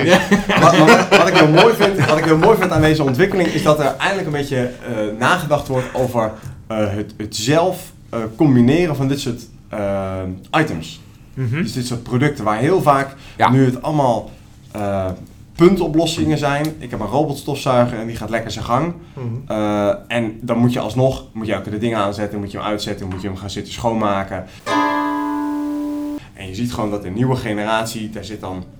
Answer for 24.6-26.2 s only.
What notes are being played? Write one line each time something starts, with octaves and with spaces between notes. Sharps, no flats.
D4 E4 G4 G#4 C5 D5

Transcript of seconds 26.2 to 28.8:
En je ziet gewoon dat de nieuwe generatie, daar zit dan